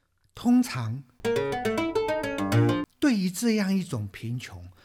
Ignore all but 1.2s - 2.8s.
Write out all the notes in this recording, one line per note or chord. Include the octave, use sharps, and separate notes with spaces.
A#3
C#3
B3
A3
E4
A4
D#4
C#4
G2
A#2
F3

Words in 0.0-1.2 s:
通常